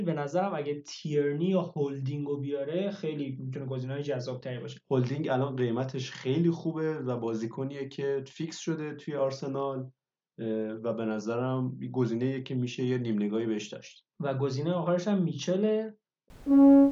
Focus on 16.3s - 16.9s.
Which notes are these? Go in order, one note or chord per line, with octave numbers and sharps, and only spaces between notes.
C#4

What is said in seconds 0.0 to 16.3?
به نظرم اگه تیرنی یا هولدینگو بیاره خیلی می‌تونه گزینه‌های جذاب تری باشه. هولدینگ الان قیمتش خیلی خوبه و بازیکنیه که فیکس شده توی آرسنال و به نظرم گزینه که میشه یه نیم نگاهی بهش داشت. و گزینه آخرش هم میچل